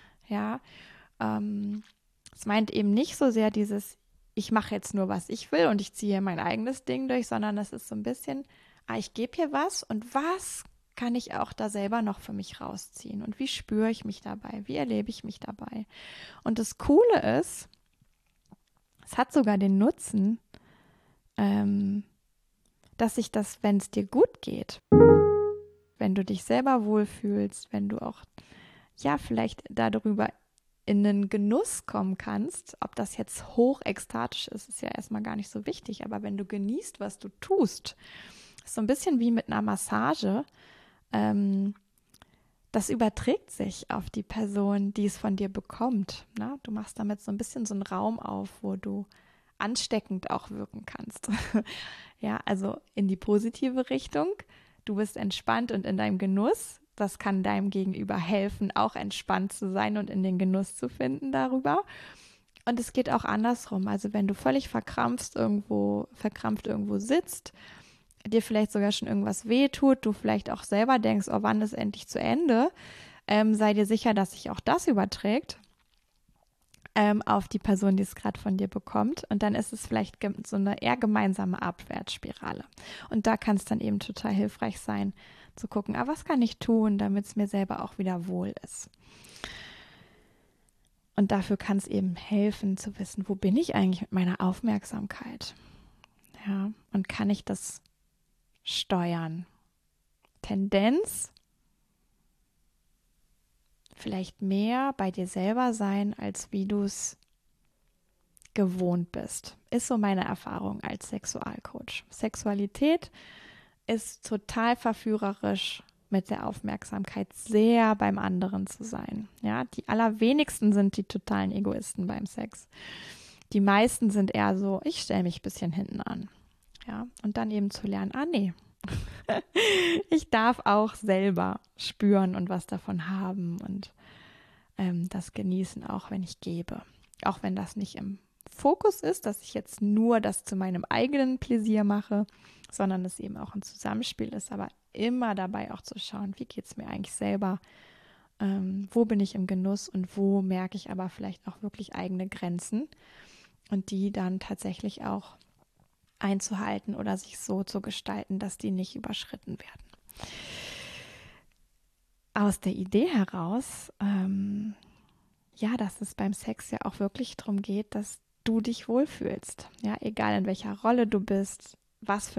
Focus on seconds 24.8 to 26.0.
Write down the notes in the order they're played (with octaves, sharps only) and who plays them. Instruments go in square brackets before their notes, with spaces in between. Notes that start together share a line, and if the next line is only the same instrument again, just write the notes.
[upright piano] F2 D#3 G#4
A#4
G#4